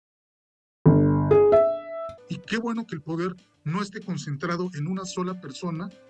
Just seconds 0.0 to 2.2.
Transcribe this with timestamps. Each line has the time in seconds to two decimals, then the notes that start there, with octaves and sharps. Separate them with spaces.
0.86 G1
1.31 G#4
1.52 E5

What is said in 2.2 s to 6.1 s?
Y qué bueno que el poder no esté concentrado en una sola persona,